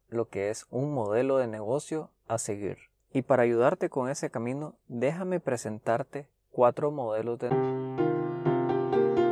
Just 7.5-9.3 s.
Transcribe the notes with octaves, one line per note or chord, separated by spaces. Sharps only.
C3 G4
D#3 F4
C3 F4
G4
A#3 G4
F4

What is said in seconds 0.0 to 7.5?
lo que es un modelo de negocio a seguir. Y para ayudarte con ese camino, déjame presentarte cuatro modelos de